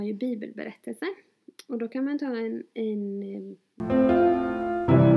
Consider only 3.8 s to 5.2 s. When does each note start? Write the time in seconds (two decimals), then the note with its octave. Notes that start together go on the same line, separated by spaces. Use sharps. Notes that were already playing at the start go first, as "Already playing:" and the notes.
Already playing: A2 F3
3.90 C4
4.09 F4
4.88 C3 E3 G3 E4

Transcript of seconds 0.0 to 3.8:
var ju bibelberättelse. Och då kan man ta en, en eh,